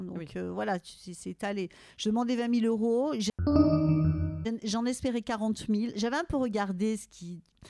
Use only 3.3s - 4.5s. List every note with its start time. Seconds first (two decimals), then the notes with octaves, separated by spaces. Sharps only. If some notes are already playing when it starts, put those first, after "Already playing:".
3.39 F2
3.47 D4
3.56 D#3 D#4
3.73 D#3
3.89 D#3
4.04 F2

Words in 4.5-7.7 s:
j'en espérais 40 000. J'avais un peu regardé ce qui.